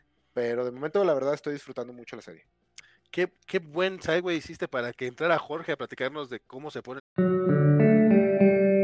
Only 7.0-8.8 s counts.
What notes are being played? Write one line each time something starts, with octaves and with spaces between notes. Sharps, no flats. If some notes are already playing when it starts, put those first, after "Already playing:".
F#3
D3
A3
G3
G3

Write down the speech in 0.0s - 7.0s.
Pero de momento, la verdad, estoy disfrutando mucho la serie. Qué, qué buen segue hiciste para que entrara Jorge a platicarnos de cómo se pone